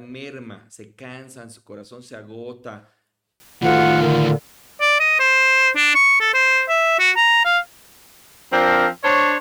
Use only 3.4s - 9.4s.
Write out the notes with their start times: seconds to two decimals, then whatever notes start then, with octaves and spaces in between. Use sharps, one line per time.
3.63 D2 A2 D#3 F4 F#5
4.01 A#2 D3
4.81 D5
5.00 D#5
5.20 C5
5.76 D4
5.95 C#6
6.20 A4
6.34 C5
6.69 E5
6.99 F#4
7.17 A#5
7.45 F5
8.52 F3 C4 D4 A#4
9.04 D4 C5 C#5